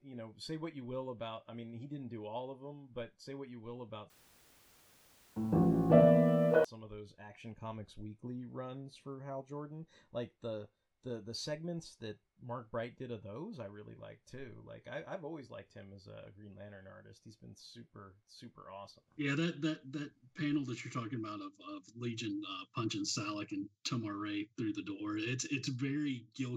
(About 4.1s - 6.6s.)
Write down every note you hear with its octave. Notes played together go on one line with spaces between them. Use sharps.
A2
A1 F3
E3 A#3 B3 D5 E5
A#4 B4 C#5 D#5 F#6